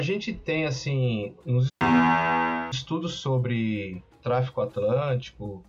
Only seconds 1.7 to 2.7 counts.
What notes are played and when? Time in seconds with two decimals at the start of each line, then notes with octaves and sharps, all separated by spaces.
1.81 E2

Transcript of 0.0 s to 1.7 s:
gente tem assim uns